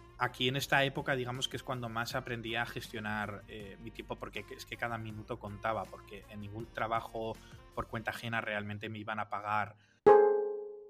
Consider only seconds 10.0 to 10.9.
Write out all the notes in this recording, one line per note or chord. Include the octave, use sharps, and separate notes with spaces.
G#4 A4 C5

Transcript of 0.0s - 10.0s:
aquí en esta época, digamos que es cuando más aprendí a gestionar eh, mi tiempo, porque es que cada minuto contaba, porque en ningún trabajo por cuenta ajena realmente me iban a pagar